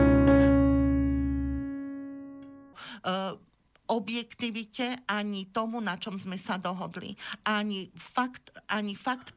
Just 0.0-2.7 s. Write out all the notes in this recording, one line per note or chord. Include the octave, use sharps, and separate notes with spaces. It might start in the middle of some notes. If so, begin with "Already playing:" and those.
Already playing: C#2 B2 G#3 C#4 D#4 F4
C#4